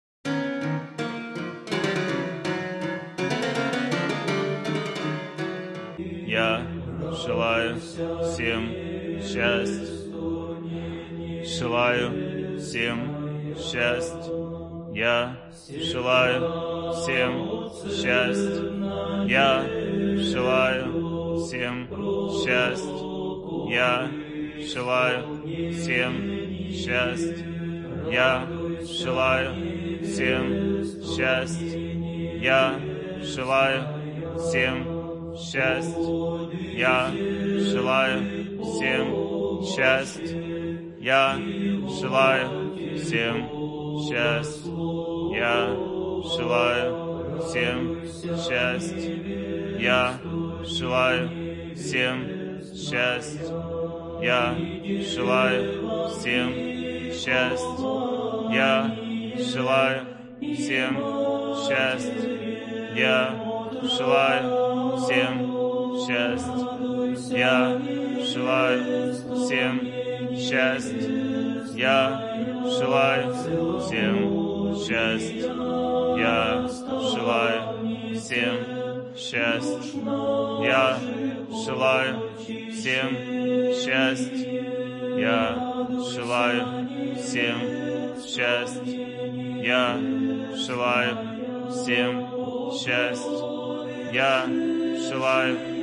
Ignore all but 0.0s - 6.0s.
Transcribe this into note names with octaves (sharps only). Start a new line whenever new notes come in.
G#2 D#3 B3 C#4
G#2 D#3
G#2 F3 A#3
G#2 F3
A3
E2 C#3 E3 F#3 G#3
F3 G3
F#3 G#3
E2 C#3 E3
G#2 E3 F#3
G#2 E3
E2 C#3 F#3
A3 B3
A#3 C4
E2 C#3 A#3 C4
B3 C#4
F#2 D3 F3 C4 D4
G#3 A#3
F#2 D3 F3 G3 A3
F#2 D#3 A3
G#3
G3
F#3 G#3
F#2 D#3
A2 E3 F#3
A2 E3